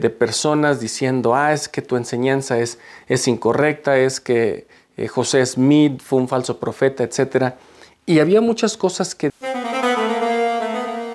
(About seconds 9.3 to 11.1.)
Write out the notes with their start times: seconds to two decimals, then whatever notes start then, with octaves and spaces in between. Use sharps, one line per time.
9.43 C4
9.53 B3
9.63 A#3
9.73 C4
9.83 B3
9.96 A3
10.09 A#3
10.22 A#3
10.61 A3
10.74 B3
10.87 A#3